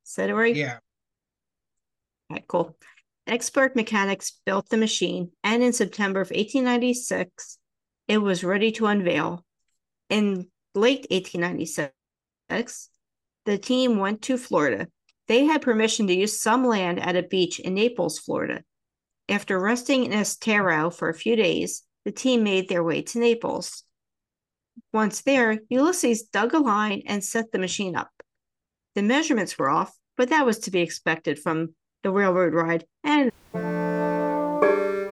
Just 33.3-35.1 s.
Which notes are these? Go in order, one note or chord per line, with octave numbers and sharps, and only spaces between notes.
F3 A3 D4
G3 G#4 D5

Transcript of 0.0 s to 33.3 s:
Is that right? Yeah. Okay, cool. Expert mechanics built the machine, and in September of 1896, it was ready to unveil. In late 1896, the team went to Florida. They had permission to use some land at a beach in Naples, Florida. After resting in Estero for a few days, the team made their way to Naples. Once there, Ulysses dug a line and set the machine up. The measurements were off, but that was to be expected from the railroad ride and